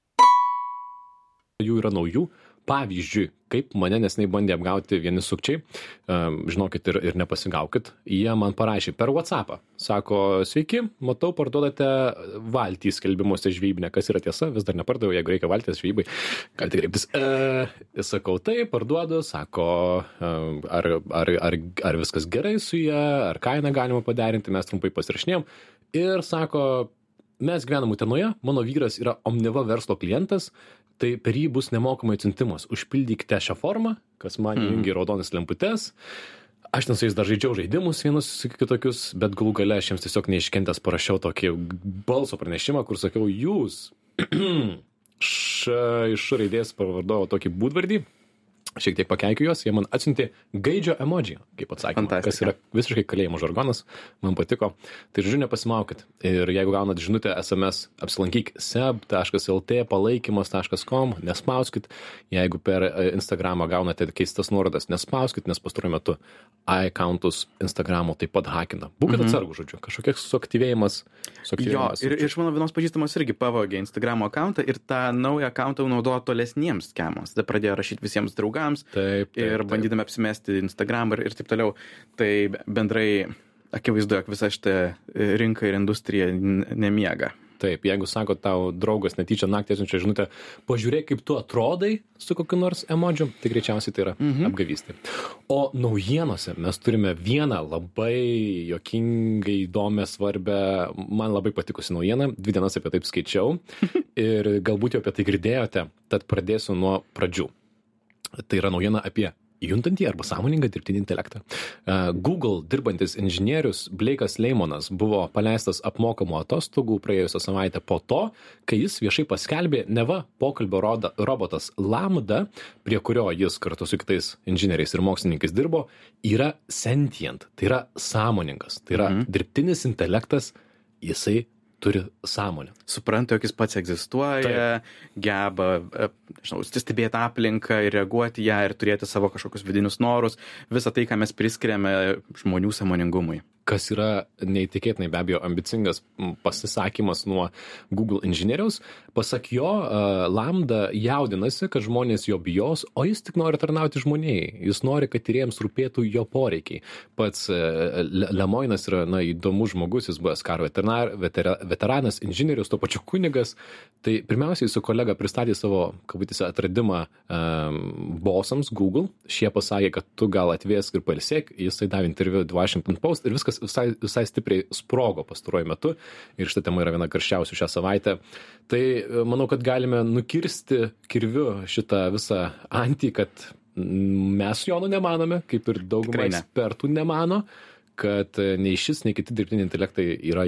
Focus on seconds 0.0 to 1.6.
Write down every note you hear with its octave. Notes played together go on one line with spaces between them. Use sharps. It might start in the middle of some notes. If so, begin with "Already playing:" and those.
B5 C#6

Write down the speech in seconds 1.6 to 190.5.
jų yra naujų. Pavyzdžiui, kaip mane nesnei bandė apgauti vieni sukčiai, žinokit ir, ir nepasigaukit, jie man parašė per WhatsAppą. Sako, sveiki, matau, parduodate valtį skelbimuose žvybinę, kas yra tiesa, vis dar nepardaviau, jeigu reikia valties žvybai, galite kreiptis. E, sakau, tai parduodu, sako, ar, ar, ar, ar viskas gerai su ją, ar kainą galima paderinti, mes trumpai pasirašinėjom. Ir sako, mes gyvenam Utenoje, mano vyras yra Omniva verslo klientas, tai per jį bus nemokamai atsiuntimas. Užpildykite šią formą, kas man Mhm. įjungia raudonas lemputes. Aš ten su jais dar žaidžiau žaidimus vienus kitokius, bet galų gale aš jiems tiesiog neiškentęs parašiau tokį balso pranešimą, kur sakiau, jūs iš raidės pavardojau tokį būdvardį, šiek tiek pakeikiu juos, jie man atsiuntė gaidžio emoji, kaip Fantastika. kas yra visiškai kalėjimo žargonas, man patiko. Tai žodžiu, nepasimaukit. Ir jeigu gaunat žinutę SMS, apsilankyk seb.lt palaikymas.com, nespauskit. Jeigu per e, Instagramą gaunate keistas nuorodas, nespauskit, nes pastaruoju metu iCountus Instagramo taip pat hakina. Būkite mhm. atsargų, žodžiu, kažkoks suaktyvėjimas. Jo, suaktyvėjimas ir iš mano vienos pažįstamos irgi pavogė Instagram akantą ir tą naują akantą naudojo tolesniems skemams. Tada pradėjo rašyti visiems draugams Taip, taip, ir taip. bandydami apsimesti Instagram ir, ir taip toliau. Tai bendrai akivaizdu, jog visa šita rinka ir industrija n- nemiega. Taip, jeigu sako tau draugas netyčia naktį atsiunčia žinutę, pažiūrėk, kaip tu atrodai su kokiu nors emodžiu, tai greičiausiai tai yra mhm. apgavystė. O naujienose mes turime vieną labai jokingai įdomią, svarbę, man labai patikusi naujieną, dvi dienas apie taip skaičiau ir galbūt jau apie tai girdėjote, tad pradėsiu nuo pradžių. Tai yra naujiena apie juntantį arba sąmoningą dirbtinį intelektą. E, Google dirbantis inžinierius Blake'as Leimonas buvo paleistas apmokamų atostogų praėjusią savaitę po to, kai jis viešai paskelbė neva pokalbio roda, robotas Lambda, prie kurio jis kartu su kitais inžinieriais ir mokslininkais dirbo, yra sentient, tai yra sąmoningas, tai yra mhm. dirbtinis intelektas, jisai turi sąmonę. Supranta, jog jis pats egzistuoja, geba, e, nežinau, stebėti aplinką ir reaguoti ją ir turėti savo kažkokius vidinius norus, visą tai, ką mes priskiriame žmonių samoningumui. Kas yra neįtikėtinai be abejo ambicingas pasisakymas nuo Google inžinieriaus. Pasak jo, Lambda jaudinasi, kad žmonės jo bijos, o jis tik nori tarnauti žmonijai. Jis nori, kad tyriems rūpėtų jo poreikiai. Pats e, Le- Lemoinas yra na, įdomus žmogus, jis buvęs karo veterinar, vetera, veteranas, inžinierius, tuo pačiu kunigas. Tai pirmiausiai su kolega pristatė savo, kabutėse, atradimą um, bosams Google. Šie pasakė, kad tu gal atvėsk ir palsėk. Jisai davė interviu The Washington Post ir viskas visai, visai stipriai sprogo pastaruoju metu. Ir šita tema yra viena karščiausių šią savaitę. Tai e, manau, kad galime nukirsti kirviu šitą visą antį, kad mes Jonų nemanome, kaip ir dauguma ne. ekspertų nemano, kad e, nei šis, nei kiti dirbtiniai intelektai yra